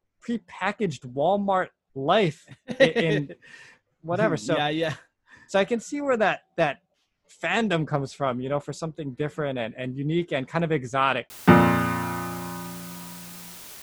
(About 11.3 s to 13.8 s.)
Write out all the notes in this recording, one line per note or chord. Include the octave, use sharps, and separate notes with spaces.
F2 A#2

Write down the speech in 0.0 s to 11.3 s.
pre-packaged Walmart life in whatever. So yeah, yeah. So I can see where that that fandom comes from, you know, for something different and, and unique and kind of exotic